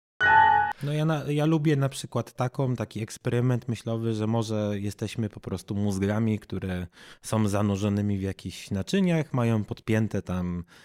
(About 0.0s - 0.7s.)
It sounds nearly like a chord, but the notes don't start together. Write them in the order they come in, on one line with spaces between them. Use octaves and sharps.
F#6 A#6 G#5 A5